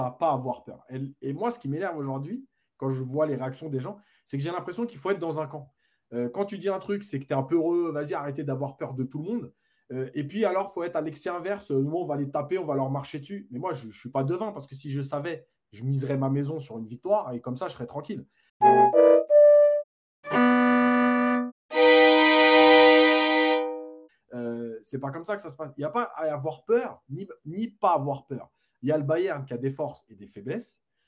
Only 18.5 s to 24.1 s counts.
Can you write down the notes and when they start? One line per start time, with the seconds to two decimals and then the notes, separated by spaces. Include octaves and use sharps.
18.62 B2 A3 G4 G#5
18.93 E4 A#4 B4 D5 D#5
19.30 D5
20.28 B3 D5
21.74 D#4 B4 G5 B6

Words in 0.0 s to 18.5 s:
à pas avoir peur. Et, moi, ce qui m'énerve aujourd'hui, quand je vois les réactions des gens, c'est que j'ai l'impression qu'il faut être dans un camp. Euh, quand tu dis un truc, c'est que tu es un peu heureux, vas-y, arrêtez d'avoir peur de tout le monde. Euh, et puis alors, il faut être à l'excès inverse. Nous, on va les taper, on va leur marcher dessus. Mais moi, je ne suis pas devin parce que si je savais, je miserais ma maison sur une victoire et comme ça, je serais tranquille.